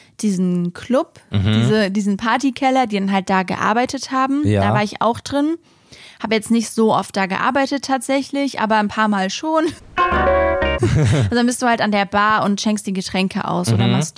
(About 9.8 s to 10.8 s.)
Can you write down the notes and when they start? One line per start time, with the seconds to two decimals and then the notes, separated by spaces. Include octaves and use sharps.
9.98 F4 F#4 C5 C#5
10.12 D2 G3 B3 D#4 F#4 D5 F5
10.27 E4 C#5
10.62 C#2 D#4 A#4